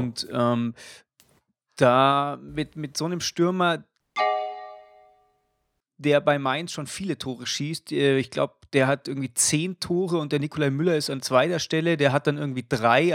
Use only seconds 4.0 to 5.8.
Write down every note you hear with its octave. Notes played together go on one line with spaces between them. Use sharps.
G#4 D#5 F#5 G#5 D6 C7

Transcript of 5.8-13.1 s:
der bei Mainz schon viele Tore schießt, äh, ich glaube, der hat irgendwie zehn Tore und der Nikolai Müller ist an zweiter Stelle, der hat dann irgendwie drei.